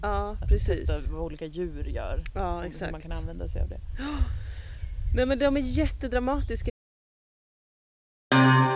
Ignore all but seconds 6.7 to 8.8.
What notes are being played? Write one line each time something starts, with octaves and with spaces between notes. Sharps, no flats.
C3